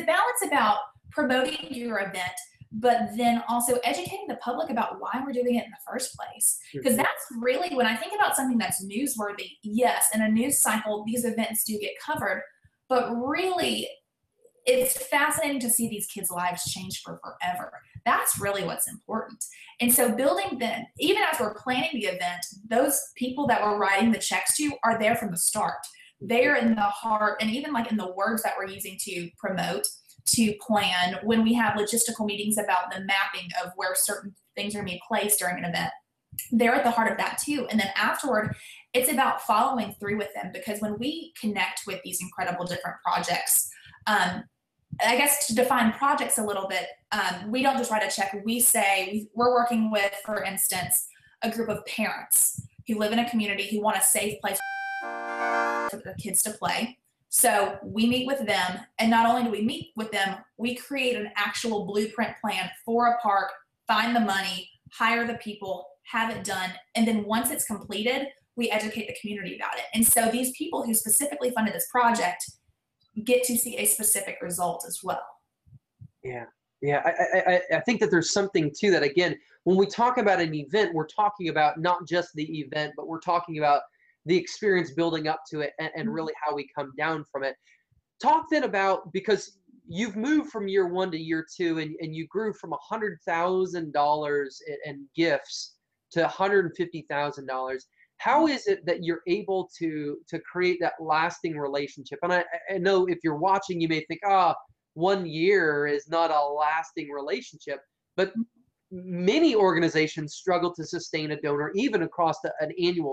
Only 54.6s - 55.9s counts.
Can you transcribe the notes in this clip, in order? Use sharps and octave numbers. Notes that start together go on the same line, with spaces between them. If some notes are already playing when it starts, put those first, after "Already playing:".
Already playing: G5
A#3 D4 F4
F5
F#5
G5
G#5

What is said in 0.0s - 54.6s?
balance about promoting your event, but then also educating the public about why we're doing it in the first place. Because that's really when I think about something that's newsworthy, yes, in a news cycle, these events do get covered, but really it's fascinating to see these kids' lives change for forever. That's really what's important. And so, building then, even as we're planning the event, those people that we're writing the checks to are there from the start. They're in the heart, and even like in the words that we're using to promote, to plan, when we have logistical meetings about the mapping of where certain things are going to be placed during an event, they're at the heart of that too. And then afterward, it's about following through with them because when we connect with these incredible different projects, um, I guess to define projects a little bit, um, we don't just write a check. We say we're working with, for instance, a group of parents who live in a community who want a safe place